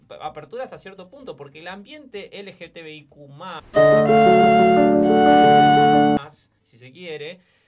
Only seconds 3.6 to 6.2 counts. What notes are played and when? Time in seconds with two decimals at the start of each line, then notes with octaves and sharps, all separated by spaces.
3.75 D3 D#5
3.92 A3
4.09 A3 F5
4.26 F#3
4.43 F#3
4.59 F#3
4.76 D4
4.93 D4
5.09 A3 F#5
5.26 D4
5.43 D3
5.59 D3
5.76 A3
5.93 D4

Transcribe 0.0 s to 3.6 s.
apertura hasta cierto punto, porque el ambiente LGTBIQ,